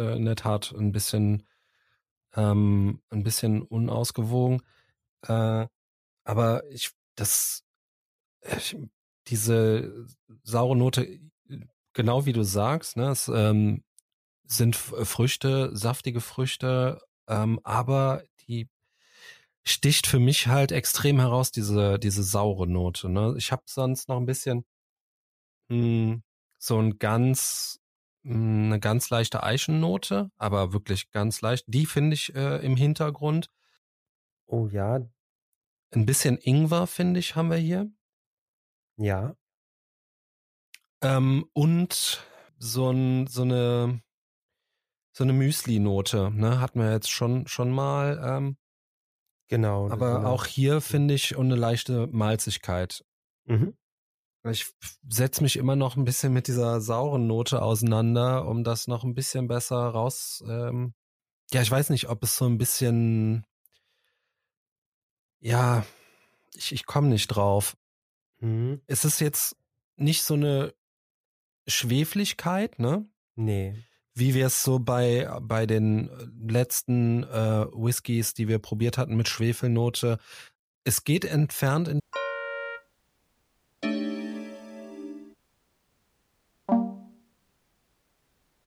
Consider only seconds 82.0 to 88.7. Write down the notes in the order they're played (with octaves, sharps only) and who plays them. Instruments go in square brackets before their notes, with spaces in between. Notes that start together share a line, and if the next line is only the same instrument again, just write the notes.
[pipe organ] A#4 [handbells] C#5 C6
[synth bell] A3 D4 D#4 G4 C#5 E5
[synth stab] G3 A#3